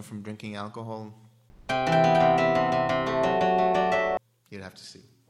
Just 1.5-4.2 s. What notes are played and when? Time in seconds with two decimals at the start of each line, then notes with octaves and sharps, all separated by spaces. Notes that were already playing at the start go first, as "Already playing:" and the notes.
1.69 C3 G5
1.87 E3
1.92 G5
2.04 B3
2.15 G5
2.20 C3
2.38 B3 E5
2.55 C3
2.72 C3
2.89 C3
3.06 A3
3.23 F#3
3.41 F#3
3.58 A3
3.74 F#3 D5
3.92 F#3 E5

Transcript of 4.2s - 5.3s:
you'd have to see.